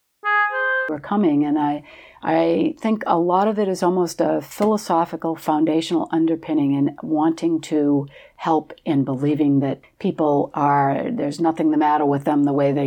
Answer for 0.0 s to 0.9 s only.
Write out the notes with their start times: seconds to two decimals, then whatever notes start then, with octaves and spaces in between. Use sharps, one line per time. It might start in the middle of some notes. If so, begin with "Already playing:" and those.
0.25 G#4
0.52 C5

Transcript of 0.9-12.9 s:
were coming, and I, I think a lot of it is almost a philosophical, foundational underpinning in wanting to help in believing that people are, there's nothing the matter with them the way they